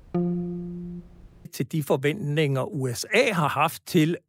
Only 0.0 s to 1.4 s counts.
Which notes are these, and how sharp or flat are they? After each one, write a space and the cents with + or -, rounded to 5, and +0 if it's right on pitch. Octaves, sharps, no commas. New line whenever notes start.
F3 +5